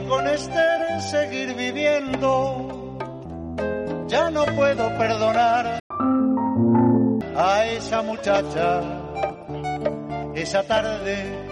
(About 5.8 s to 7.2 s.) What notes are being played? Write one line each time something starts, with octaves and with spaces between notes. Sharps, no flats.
D6
C4 E6
A3
C4 A#5
A#2
C4 A5
A3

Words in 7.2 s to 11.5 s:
a esa muchacha. Esa tarde,